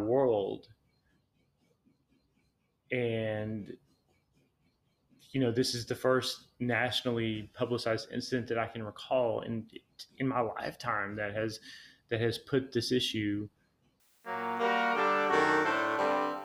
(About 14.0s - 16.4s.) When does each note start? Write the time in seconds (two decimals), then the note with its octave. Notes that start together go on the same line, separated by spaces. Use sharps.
14.24 A#2 F#3 A#3
14.58 G3 A#3 F#4 A#4
14.93 D3 G3 D4 A4
15.27 F#2 D#3 A3 D4 F#4
15.62 A2 A3 D4 A4 C5
15.97 G2 D3 G3 C4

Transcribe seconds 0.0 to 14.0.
world. And you know, this is the first nationally publicized incident that I can recall in in my lifetime that has that has put this issue